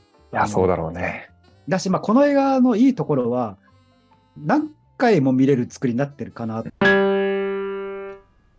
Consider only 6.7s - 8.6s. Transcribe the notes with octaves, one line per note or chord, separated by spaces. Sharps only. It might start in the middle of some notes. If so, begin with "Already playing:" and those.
G3 G#6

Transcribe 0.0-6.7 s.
いや、そうだろろうね。だし、まあこの映画のいいところは、何回も見れる作りになってるかなと。